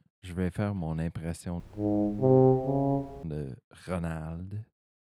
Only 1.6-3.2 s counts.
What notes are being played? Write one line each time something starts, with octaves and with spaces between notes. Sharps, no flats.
G#2
C3
C#3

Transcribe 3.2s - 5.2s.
de Ronald